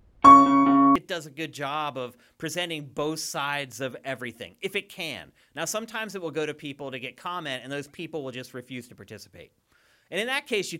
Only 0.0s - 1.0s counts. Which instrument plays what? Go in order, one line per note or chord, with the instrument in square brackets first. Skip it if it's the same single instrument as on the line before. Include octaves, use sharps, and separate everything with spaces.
[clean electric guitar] C#3 [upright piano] C#6
[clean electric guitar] C#3
C#3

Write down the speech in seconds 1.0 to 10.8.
it does a good job of presenting both sides of everything, if it can. Now, sometimes it will go to people to get comment, and those people will just refuse to participate. And in that case, you